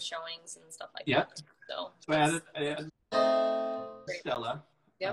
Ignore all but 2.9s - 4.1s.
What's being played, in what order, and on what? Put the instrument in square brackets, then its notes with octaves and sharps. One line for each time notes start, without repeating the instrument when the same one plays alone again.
[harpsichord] A3 C4 D#4 C5 D#5